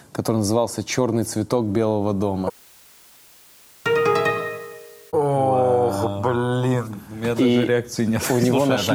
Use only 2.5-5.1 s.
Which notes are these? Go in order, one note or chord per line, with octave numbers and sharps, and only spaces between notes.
A#4
D#5
G#4
E5
D#5